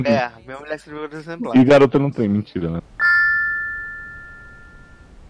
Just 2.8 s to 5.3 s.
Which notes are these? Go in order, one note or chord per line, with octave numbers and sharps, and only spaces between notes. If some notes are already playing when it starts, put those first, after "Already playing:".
F6 A6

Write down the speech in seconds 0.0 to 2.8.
É, minha mulher escreveu o exemplar. E garota não tem, mentira, né?